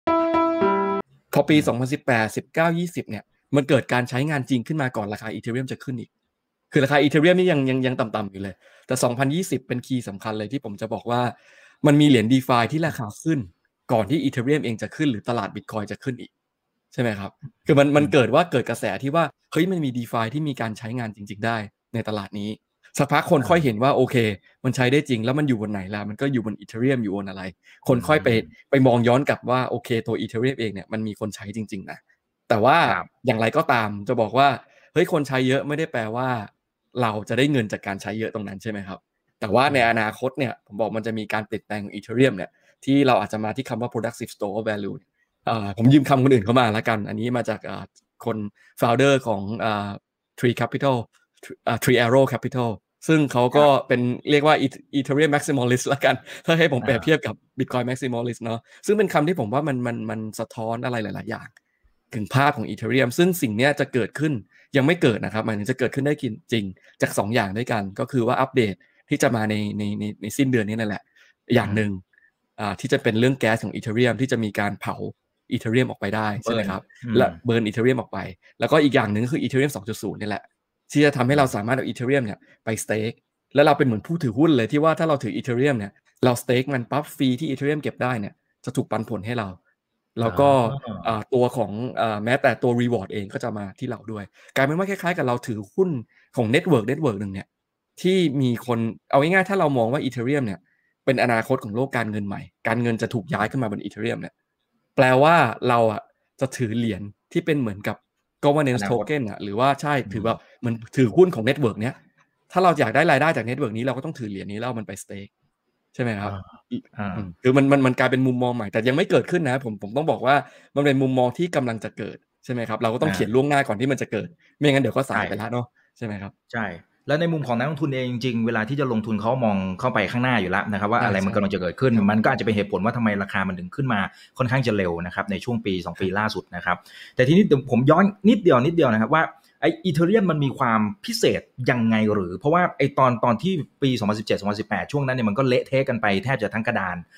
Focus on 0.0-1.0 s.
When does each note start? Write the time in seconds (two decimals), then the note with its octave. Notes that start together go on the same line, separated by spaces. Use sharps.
0.07 E4
0.34 E4
0.61 G3